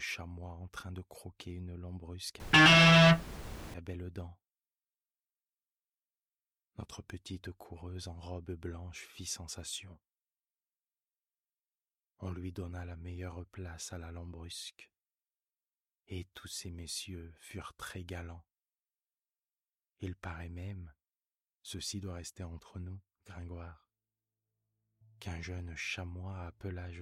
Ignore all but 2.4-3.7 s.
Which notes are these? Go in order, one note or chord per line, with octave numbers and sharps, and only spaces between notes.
D#3
E3